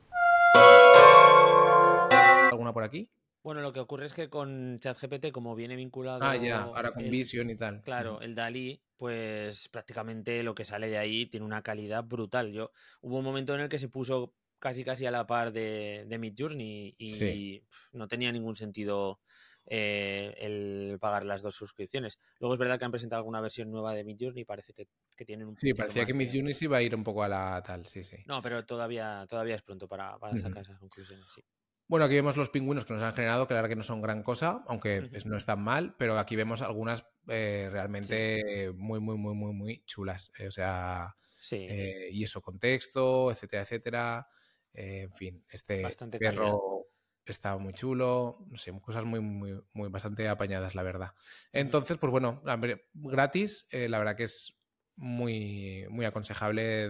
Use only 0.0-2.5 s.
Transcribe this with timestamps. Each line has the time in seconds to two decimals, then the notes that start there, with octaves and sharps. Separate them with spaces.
0.15 F5
0.54 B4 C#5 E5 C#6
0.94 D3 F3 C5
1.64 F4
2.11 C4 F#4 B6